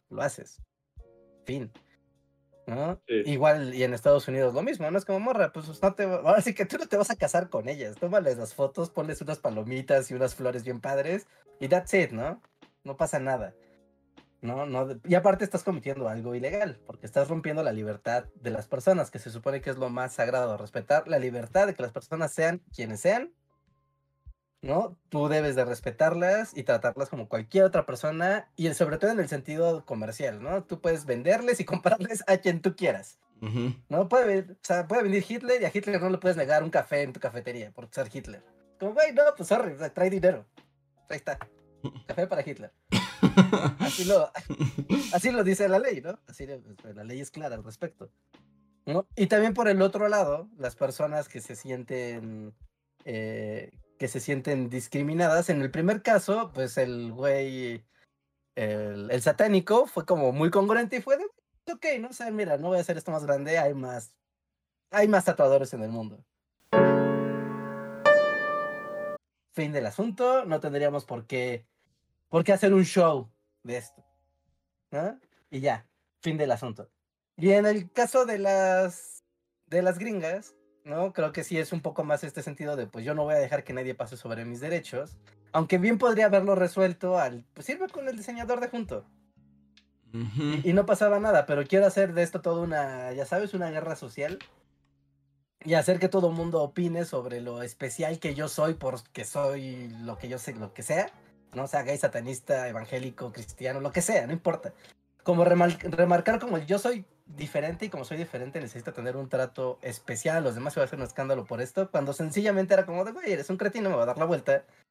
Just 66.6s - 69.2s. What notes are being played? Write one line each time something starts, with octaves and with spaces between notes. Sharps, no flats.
C#3 F#3 A3 C#5
D5